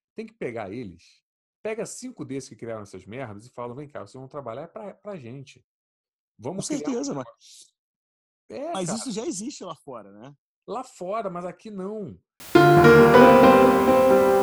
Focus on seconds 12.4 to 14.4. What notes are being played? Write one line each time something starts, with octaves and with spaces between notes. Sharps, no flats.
D3 F4
D#2
A#3 A#4
G3
B3 B4
C4
G3 C4 C5
C4
C4
G3